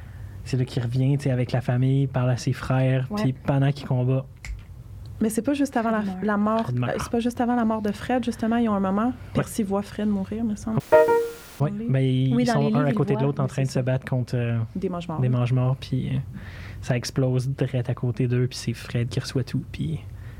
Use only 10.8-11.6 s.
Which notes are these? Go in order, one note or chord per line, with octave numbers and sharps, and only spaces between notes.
A#4 D#5
A#4